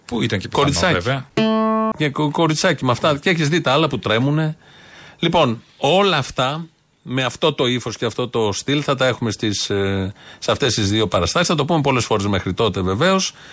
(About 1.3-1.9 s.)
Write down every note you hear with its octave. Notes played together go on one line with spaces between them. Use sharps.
A3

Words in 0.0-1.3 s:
Πού ήταν και πιθανό, Κοριτσάκι. βέβαια.